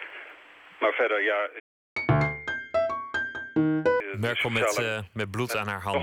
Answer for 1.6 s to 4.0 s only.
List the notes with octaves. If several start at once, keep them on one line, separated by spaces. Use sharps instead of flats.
C#7
D2
C7
G6
E5
C#6
G6
G6
D#3
B4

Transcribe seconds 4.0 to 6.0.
Merkel sociale, met, met bloed aan haar handen.